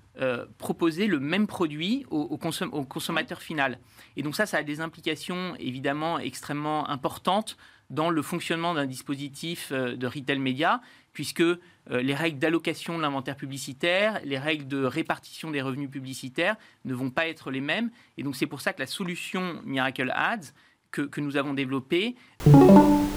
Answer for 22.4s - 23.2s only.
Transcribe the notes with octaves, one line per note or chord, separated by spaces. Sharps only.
D3
C#4
F#4
G3
D4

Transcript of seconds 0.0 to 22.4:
euh, proposer le même produit au, consommateur final. Et donc ça, ça a des implications évidemment extrêmement importantes dans le fonctionnement d'un dispositif euh, de retail média, puisque euh, les règles d'allocation de l'inventaire publicitaire, les règles de répartition des revenus publicitaires ne vont pas être les mêmes. Et donc c'est pour ça que la solution Miracle Ads que, nous avons développée